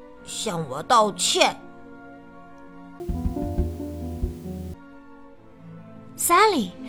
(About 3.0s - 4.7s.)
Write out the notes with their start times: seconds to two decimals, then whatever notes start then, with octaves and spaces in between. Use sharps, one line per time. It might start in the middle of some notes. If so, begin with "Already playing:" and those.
Already playing: F4
3.09 E2
3.14 B3
3.25 F2
3.36 D4
3.42 F2
3.58 E2 F4
3.80 D4
4.01 B3
4.22 E2 F4
4.44 F#3